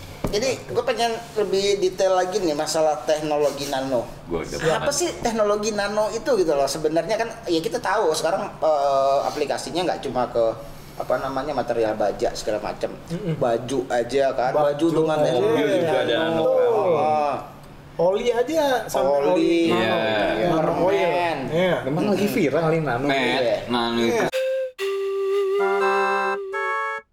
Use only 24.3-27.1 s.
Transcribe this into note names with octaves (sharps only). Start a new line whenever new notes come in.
C5
G4
G3 F5
G3 C5 E6
A4 C#5 C#6